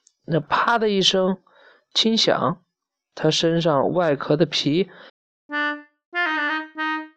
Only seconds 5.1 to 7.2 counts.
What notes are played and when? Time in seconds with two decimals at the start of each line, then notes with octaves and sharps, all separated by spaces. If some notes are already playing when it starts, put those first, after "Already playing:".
5.52 D4
6.15 F4
6.26 D#4
6.38 D4
6.49 D#4
6.77 D#4